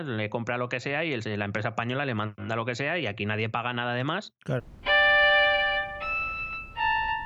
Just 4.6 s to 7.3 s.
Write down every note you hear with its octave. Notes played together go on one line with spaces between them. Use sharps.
D5 G5
E6
A5 A#5